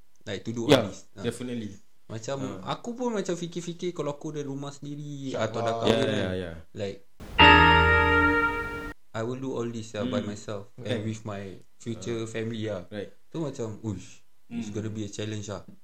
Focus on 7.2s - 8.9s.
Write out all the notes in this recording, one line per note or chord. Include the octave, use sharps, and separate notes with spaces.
E2 D4 G#4 A#4 A5 A#5 A#6